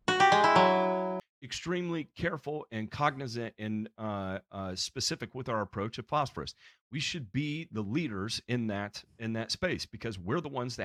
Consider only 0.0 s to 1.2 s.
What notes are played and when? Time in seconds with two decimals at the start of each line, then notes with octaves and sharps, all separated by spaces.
0.08 F#4
0.20 G4
0.32 G#3
0.44 E4
0.56 F#3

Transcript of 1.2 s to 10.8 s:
extremely careful and cognizant and uh, uh, specific with our approach of phosphorus. We should be the leaders in that in that space because we're the ones that